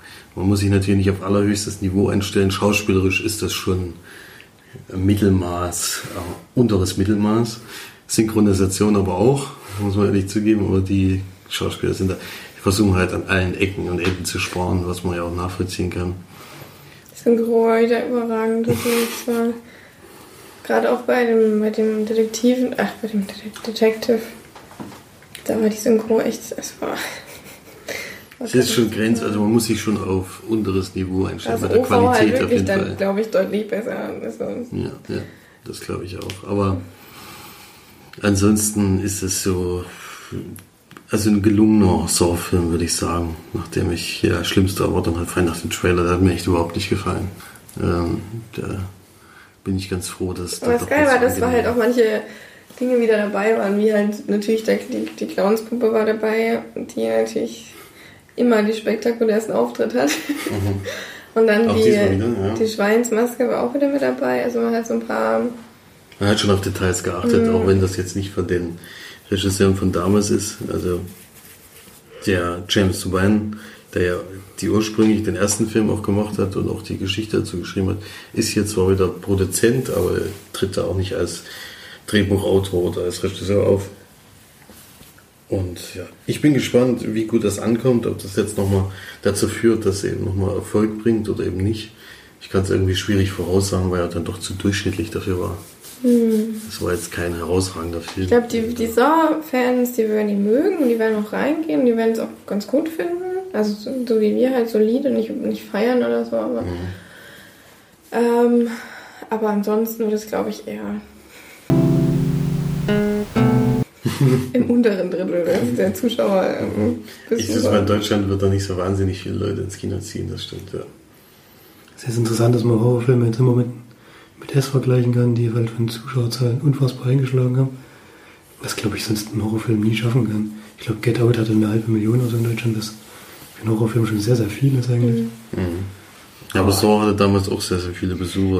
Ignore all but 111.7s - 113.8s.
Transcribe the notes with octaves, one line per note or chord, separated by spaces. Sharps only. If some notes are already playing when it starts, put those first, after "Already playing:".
Already playing: D2 C3 F3 E4
G#3
C2 B2 A3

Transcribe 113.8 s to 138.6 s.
im unteren Drittel der Zuschauer. Ähm, ich besucher. weiß, in Deutschland wird da nicht so wahnsinnig viele Leute ins Kino ziehen, das stimmt, ja. Es ist interessant, dass man Horrorfilme jetzt immer mit, mit S vergleichen kann, die halt von Zuschauerzahlen unfassbar eingeschlagen haben. Was, glaube ich, sonst ein Horrorfilm nie schaffen kann. Ich glaube, Get Out hatte eine halbe Million oder so in Deutschland, was für einen Horrorfilm schon sehr, sehr viel ist eigentlich. Ja, aber Saw hatte damals auch sehr, sehr viele Besucher.